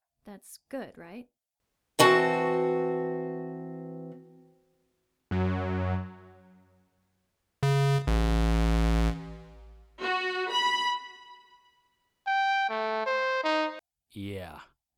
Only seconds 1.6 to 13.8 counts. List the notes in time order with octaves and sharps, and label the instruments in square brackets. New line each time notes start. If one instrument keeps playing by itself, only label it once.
[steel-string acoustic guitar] E3 C4 F#4 A5
[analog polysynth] F#2 F#3
[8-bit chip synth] C#3
A1
[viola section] F#4
B5
[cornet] G5
A3
C5
D#4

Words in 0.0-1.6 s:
That's good, right?